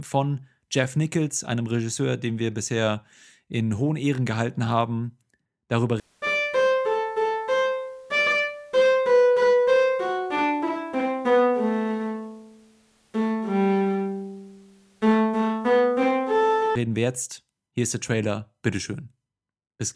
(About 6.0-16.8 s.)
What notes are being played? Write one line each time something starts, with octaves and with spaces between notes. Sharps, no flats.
D5
C5
A4
A4
C5
D5
C5
B4
B4
C5
F#4
D4
E4
C4
B3
A3
A3
G3
A3
A3
B3
C4
A4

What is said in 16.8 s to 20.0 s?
reden wir jetzt. Hier ist der Trailer. Bitteschön. Bis